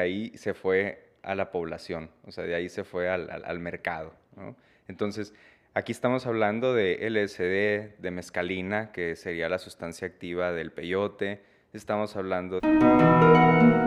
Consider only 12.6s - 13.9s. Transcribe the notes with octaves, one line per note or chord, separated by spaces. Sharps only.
D#4
B2
E3
A#4
F#5
A#3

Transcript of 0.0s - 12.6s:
ahí se fue a la población, o sea, de ahí se fue al, al, mercado. ¿no? Entonces, aquí estamos hablando de LSD, de mescalina, que sería la sustancia activa del peyote, estamos hablando